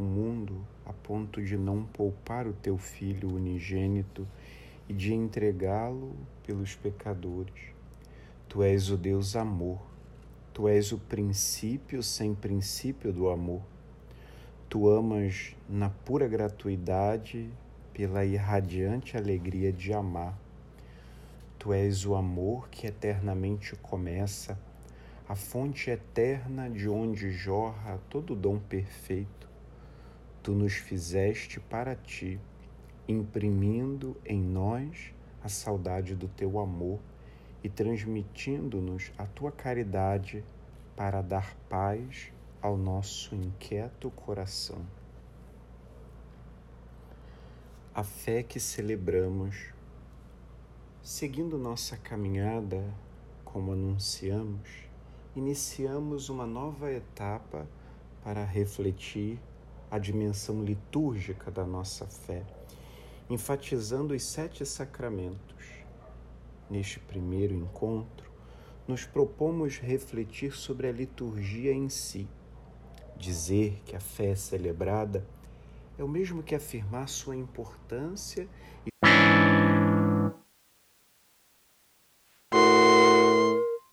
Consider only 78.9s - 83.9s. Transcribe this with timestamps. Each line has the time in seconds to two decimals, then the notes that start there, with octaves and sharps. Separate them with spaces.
79.03 G#2 E3 C#4 D4
82.54 A2 F#4 A#4 C6